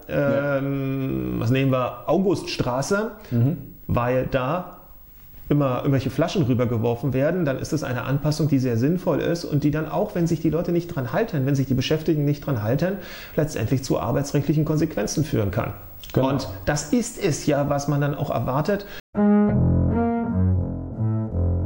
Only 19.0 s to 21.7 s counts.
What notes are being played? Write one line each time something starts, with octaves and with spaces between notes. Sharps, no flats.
G#3
F1
A#3
F#2
F1
A2
F1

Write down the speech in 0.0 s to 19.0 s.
ähm, ja. was nehmen wir, Auguststraße, mhm. weil da immer irgendwelche Flaschen rübergeworfen werden, dann ist das eine Anpassung, die sehr sinnvoll ist und die dann auch, wenn sich die Leute nicht dran halten, wenn sich die Beschäftigten nicht dran halten, letztendlich zu arbeitsrechtlichen Konsequenzen führen kann. Genau. Und das ist es ja, was man dann auch erwartet,